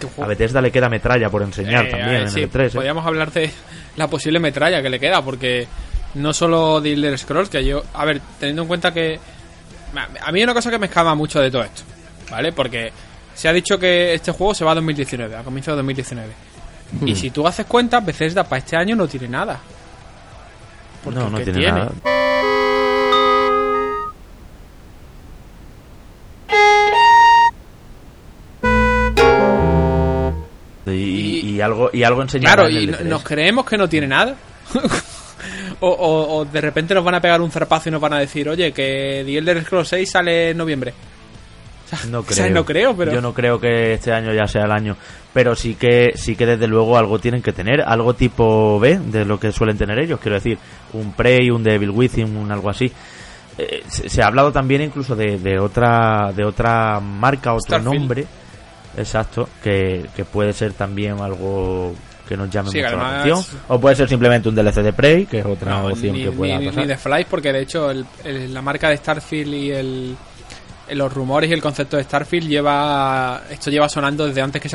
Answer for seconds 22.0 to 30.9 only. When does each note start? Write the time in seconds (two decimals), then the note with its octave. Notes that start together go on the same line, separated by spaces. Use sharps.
22.06 C4 D5 B5 C#6
22.42 G#4
23.12 D#6
23.74 A#5
26.50 G#4
26.94 A#5
28.63 A#1 A3 B4
29.17 C2 C3 G#4 A#4 C#6
29.39 G#3 C5 D5
29.59 D#2 E3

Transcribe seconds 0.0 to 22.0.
A Bethesda le queda metralla por enseñar eh, también en el 3. ¿eh? Podríamos hablar de la posible metralla que le queda, porque no solo de Elder Scrolls, que yo. A ver, teniendo en cuenta que. A mí hay una cosa que me escama mucho de todo esto, ¿vale? Porque se ha dicho que este juego se va a 2019, a comienzo de 2019. Y hmm. si tú haces cuenta, Bethesda para este año no tiene nada. no, no tiene, nada.